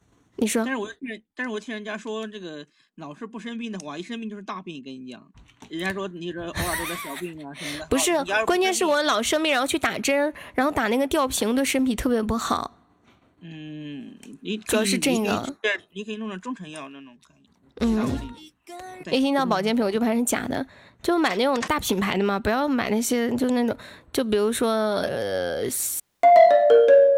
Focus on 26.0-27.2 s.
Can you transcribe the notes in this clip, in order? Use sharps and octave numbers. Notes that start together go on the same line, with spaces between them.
F5
E5
D5
A#4
C#5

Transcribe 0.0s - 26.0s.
你说，但是我听，但是我听人家说，这个老是不生病的话，一生病就是大病。跟你讲，人家说你这偶尔得个小病啊什么的。不是，关键是我老生病，然后去打针，然后打那个吊瓶，对身体特别不好。嗯，你主要是这个。你可以弄成中成药那种可以。嗯。一听到保健品，我就怕是假的，就买那种大品牌的嘛，不要买那些就那种，就比如说呃，